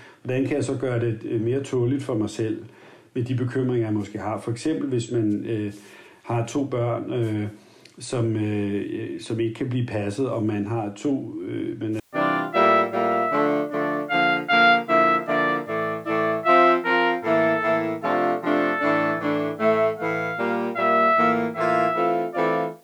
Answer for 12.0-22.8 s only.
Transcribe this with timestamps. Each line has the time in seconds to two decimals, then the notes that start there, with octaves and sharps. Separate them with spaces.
12.14 C3 E3 G3 D4 F4 D5
12.53 A2 G3 A#3 F4 E5
12.92 A2 G3 A#3 F4 E5
13.31 D3 F3 A3 D4
13.71 D3 F3 A3 D4 D5
14.10 D3 F3 A#3 F5
14.49 D3 F3 A#3 F5
14.89 D3 F3 A#3 E4 E5
15.28 D3 F3 A#3 E4 D5
15.67 A2 E3 A3 E4 D5
16.06 A2 E3 A3 E4 D5
16.45 F3 C4 F4 E5
16.85 F3 C4 F4 A#4
17.23 A2 E3 A#3 E4 A4
17.63 A2 E3 A#3 E4
18.02 C3 F3 A3 D4 F4 A4
18.42 C3 F3 A3 D4 F4 A4
18.80 A2 E3 A3 D4
19.20 A2 E3 A3 D4
19.59 A2 E3 A3 E5
19.98 A2 E3 A3 F5
20.38 A#2 G3 A#3
20.76 A#2 G3 A#3 E5
21.16 A2 E3 A#3 F4
21.55 A2 E3 A#3 F4 E5
21.94 E3 A3 C4 F4
22.34 E3 A3 C4 F4 D5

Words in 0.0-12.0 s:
hvordan kan jeg så gøre det øh, mere tåligt for mig selv med de bekymringer, jeg måske har. For eksempel, hvis man øh, har to børn, øh, som, øh, øh, som ikke kan blive passet, og man har to, øh, man er